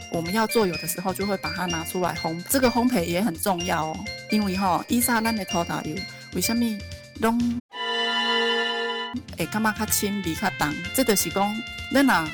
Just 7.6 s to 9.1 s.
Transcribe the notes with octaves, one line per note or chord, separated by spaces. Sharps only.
A#3 G#4 B5 F6 A6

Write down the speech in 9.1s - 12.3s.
会感觉较清味较重？这就是讲，咱若